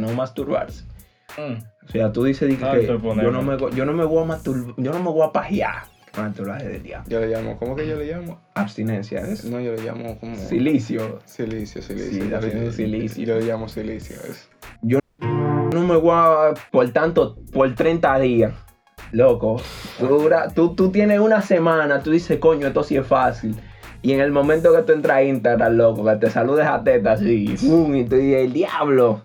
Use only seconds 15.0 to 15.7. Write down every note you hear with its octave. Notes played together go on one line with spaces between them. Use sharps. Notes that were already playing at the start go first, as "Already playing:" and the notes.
A#2 D3 A#3 F4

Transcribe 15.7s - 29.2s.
no me voy a, por tanto, por 30 días. Loco, tú, dura- tú, tú tienes una semana, tú dices, coño, esto sí es fácil. Y en el momento que tú entras a Instagram, loco, que te saludes a teta así, ¡pum! y tú dices, el diablo,